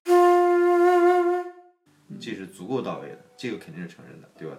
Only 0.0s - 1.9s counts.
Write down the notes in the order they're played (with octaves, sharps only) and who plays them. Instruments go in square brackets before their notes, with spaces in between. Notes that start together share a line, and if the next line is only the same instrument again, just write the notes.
[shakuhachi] F4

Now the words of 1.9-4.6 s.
嗯这是足够到位的，这个肯定是承认的，对吧？